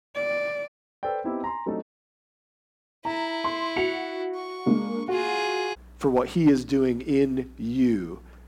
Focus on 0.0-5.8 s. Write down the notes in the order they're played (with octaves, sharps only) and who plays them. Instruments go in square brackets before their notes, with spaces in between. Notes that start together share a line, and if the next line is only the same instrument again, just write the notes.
[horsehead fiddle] D5
[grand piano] A4 B4 C5 D5 G5
B3 C4 D#4 E4 G4
G#5 A#5 C6
F#3 A3 C4 D4 D#4 A4
[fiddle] E4 [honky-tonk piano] A#5
[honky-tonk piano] C6
F#4 C#7 F7
[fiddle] C#6
[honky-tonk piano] G#3 A#3 D4
[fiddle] F4 G#4 [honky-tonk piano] F#4